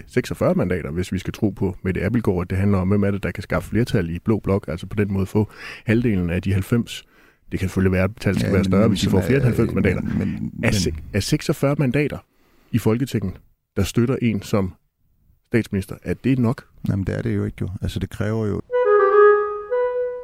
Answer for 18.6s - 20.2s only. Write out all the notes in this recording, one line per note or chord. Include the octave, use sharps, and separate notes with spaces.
B4
G#4
G4
G#4
B4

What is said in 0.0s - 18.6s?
46 mandater, hvis vi skal tro på Mette Abelgaard, at det handler om, hvem er det, der kan skaffe flertal i Blå Blok, altså på den måde få halvdelen af de 90 det kan selvfølgelig være, at tallet skal ja, være større, hvis de får flere end 90 mandater. Men, men, er, er 46 mandater i Folketinget, der støtter en som statsminister, er det nok? Jamen, det er det jo ikke jo. Altså, det kræver jo...